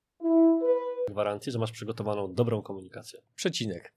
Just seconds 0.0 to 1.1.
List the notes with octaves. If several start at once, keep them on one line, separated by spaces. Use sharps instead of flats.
E4
B4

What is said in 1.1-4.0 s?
gwarancji, że masz przygotowaną dobrą komunikację. Przecinek.